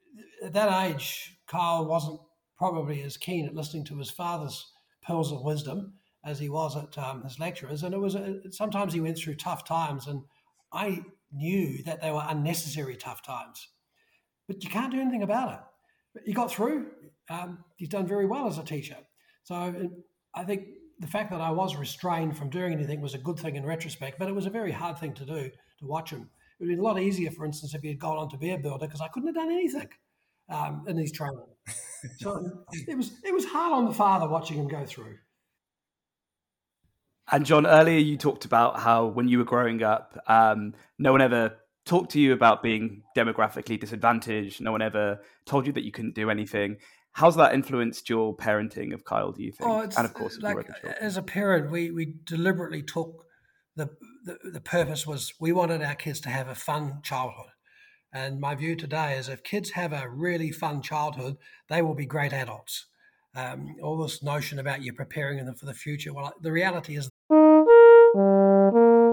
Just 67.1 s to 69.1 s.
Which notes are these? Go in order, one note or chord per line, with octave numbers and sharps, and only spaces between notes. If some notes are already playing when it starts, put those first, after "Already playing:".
D#4
A#4
G3
A#3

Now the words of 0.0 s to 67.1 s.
at that age, Kyle wasn't probably as keen at listening to his father's pearls of wisdom as he was at um, his lecturers. And it was a, sometimes he went through tough times, and I knew that they were unnecessary tough times. But you can't do anything about it. But he got through. Um, he's done very well as a teacher. So I think the fact that I was restrained from doing anything was a good thing in retrospect, but it was a very hard thing to do to watch him. It would be a lot easier, for instance, if he had gone on to be a builder because I couldn't have done anything um, in his training. so it was it was hard on the father watching him go through. And John, earlier you talked about how when you were growing up, um, no one ever talked to you about being demographically disadvantaged. No one ever told you that you couldn't do anything. How's that influenced your parenting of Kyle? Do you think? Oh, and of course, like were the children. as a parent, we we deliberately took the, the the purpose was we wanted our kids to have a fun childhood, And my view today is if kids have a really fun childhood, they will be great adults. Um, all this notion about you preparing them for the future, well, the reality is